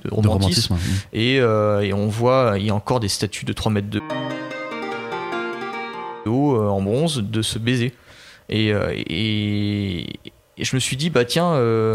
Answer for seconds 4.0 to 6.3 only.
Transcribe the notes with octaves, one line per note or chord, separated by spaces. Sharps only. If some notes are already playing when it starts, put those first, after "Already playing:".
Already playing: D#3
C3 D#5
D#4 C5
D#4 C5
A#3 A#4
G4
A#2 A#4
F3 G4
A#3 F4
A#3
G4
A#3 A#4
F3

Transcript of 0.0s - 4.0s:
De romantisme. romantisme. Et, euh, et on voit, il y a encore des statues de 3 mètres de